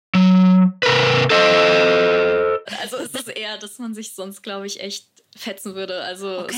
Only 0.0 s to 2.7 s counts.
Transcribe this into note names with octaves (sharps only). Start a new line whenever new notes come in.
F#3
C3 A#4 B4
A4 C5 D#5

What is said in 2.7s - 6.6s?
also es ist eher, dass man sich sonst, glaube ich, echt fetzen würde. Also Okay.